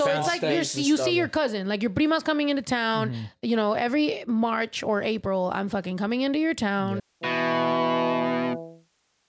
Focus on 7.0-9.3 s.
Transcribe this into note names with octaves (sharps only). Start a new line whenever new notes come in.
B2 E3